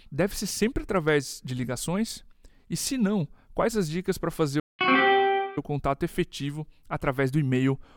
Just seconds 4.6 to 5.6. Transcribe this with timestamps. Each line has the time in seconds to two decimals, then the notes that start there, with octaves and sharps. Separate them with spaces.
4.81 F#4
4.88 C4
4.95 G4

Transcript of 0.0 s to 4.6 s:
deve ser sempre através de ligações? E se não, quais as dicas para fazer